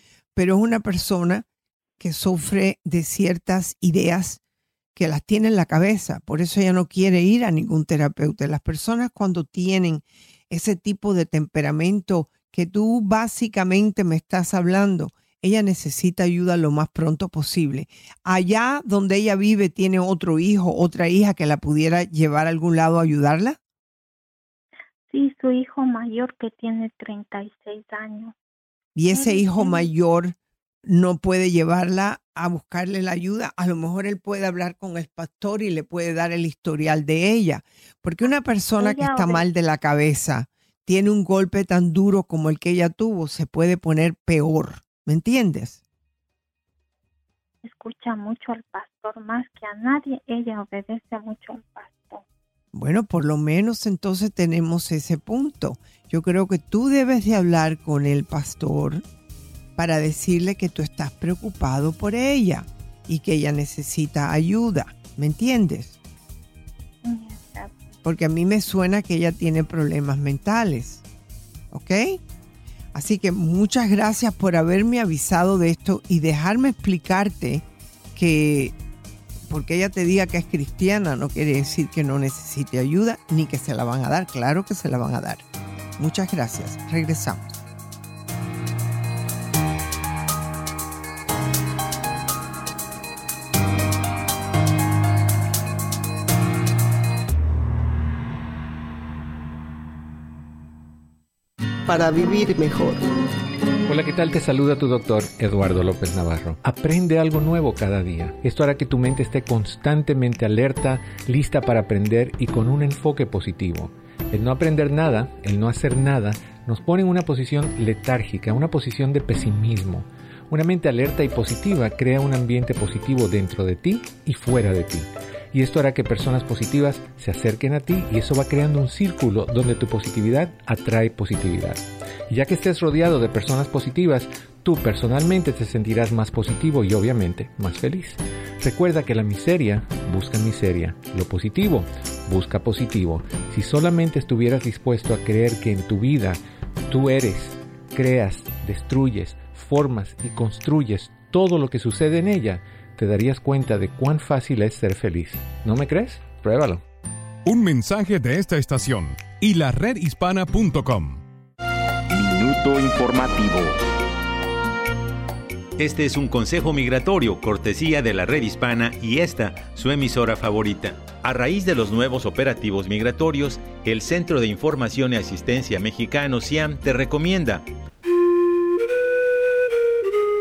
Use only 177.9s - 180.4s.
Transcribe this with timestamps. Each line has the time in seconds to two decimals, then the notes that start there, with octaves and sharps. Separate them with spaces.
178.05 F4
178.78 A#4
178.88 B4
179.70 A#4
180.04 G4
180.11 G#4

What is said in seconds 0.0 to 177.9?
pero es una persona que sufre de ciertas ideas que las tiene en la cabeza, por eso ella no quiere ir a ningún terapeuta. Las personas cuando tienen ese tipo de temperamento que tú básicamente me estás hablando, ella necesita ayuda lo más pronto posible. Allá donde ella vive, tiene otro hijo, otra hija que la pudiera llevar a algún lado a ayudarla. Sí, su hijo mayor que tiene 36 años. Y ese hijo mayor no puede llevarla a buscarle la ayuda. A lo mejor él puede hablar con el pastor y le puede dar el historial de ella. Porque una persona que está mal de la cabeza tiene un golpe tan duro como el que ella tuvo, se puede poner peor. ¿Me entiendes? Escucha mucho al pastor más que a nadie, ella obedece mucho al pastor. Bueno, por lo menos entonces tenemos ese punto. Yo creo que tú debes de hablar con el pastor para decirle que tú estás preocupado por ella y que ella necesita ayuda. ¿Me entiendes? Porque a mí me suena que ella tiene problemas mentales. ¿Ok? Así que muchas gracias por haberme avisado de esto y dejarme explicarte que porque ella te diga que es cristiana no quiere decir que no necesite ayuda ni que se la van a dar. Claro que se la van a dar. Muchas gracias. Regresamos. Para vivir mejor. Hola, ¿qué tal? Te saluda tu doctor Eduardo López Navarro. Aprende algo nuevo cada día. Esto hará que tu mente esté constantemente alerta, lista para aprender y con un enfoque positivo. El no aprender nada, el no hacer nada, nos pone en una posición letárgica, una posición de pesimismo. Una mente alerta y positiva crea un ambiente positivo dentro de ti y fuera de ti. Y esto hará que personas positivas se acerquen a ti y eso va creando un círculo donde tu positividad atrae positividad. Y ya que estés rodeado de personas positivas, tú personalmente te sentirás más positivo y obviamente más feliz. Recuerda que la miseria busca miseria, lo positivo busca positivo. Si solamente estuvieras dispuesto a creer que en tu vida tú eres, creas, destruyes, formas y construyes todo lo que sucede en ella, te darías cuenta de cuán fácil es ser feliz. ¿No me crees? Pruébalo. Un mensaje de esta estación y la redhispana.com. Minuto informativo. Este es un consejo migratorio, cortesía de la red hispana y esta, su emisora favorita. A raíz de los nuevos operativos migratorios, el Centro de Información y Asistencia Mexicano CIAM te recomienda